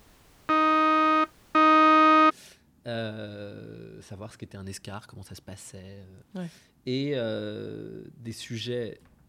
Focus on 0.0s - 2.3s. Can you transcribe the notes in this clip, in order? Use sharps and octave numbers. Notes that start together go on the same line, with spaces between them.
D#4
D#4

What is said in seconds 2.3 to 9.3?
euh, savoir ce qu'était un escar, comment ça se passait, euh, Ouais. et euh, des sujets